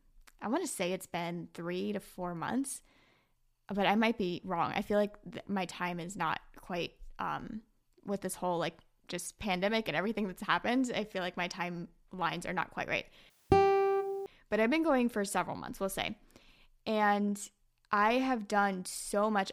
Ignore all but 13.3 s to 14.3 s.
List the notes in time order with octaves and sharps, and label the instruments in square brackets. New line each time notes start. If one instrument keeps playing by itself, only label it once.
[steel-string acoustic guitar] G4